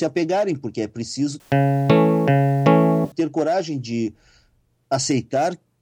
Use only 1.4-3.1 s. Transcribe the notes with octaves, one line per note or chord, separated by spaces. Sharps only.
C#3
E3 A3 C#4
C#3
E3 A3 C#4